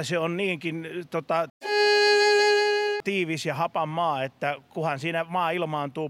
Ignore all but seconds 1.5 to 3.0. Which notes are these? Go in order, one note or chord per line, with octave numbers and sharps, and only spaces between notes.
G#4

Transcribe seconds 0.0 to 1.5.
se on niinkin tota,